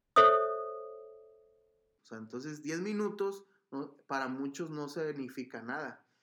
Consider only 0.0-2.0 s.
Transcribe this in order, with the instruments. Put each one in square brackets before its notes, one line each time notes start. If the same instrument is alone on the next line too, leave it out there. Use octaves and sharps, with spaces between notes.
[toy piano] A4 C5 C#5 E5 D#6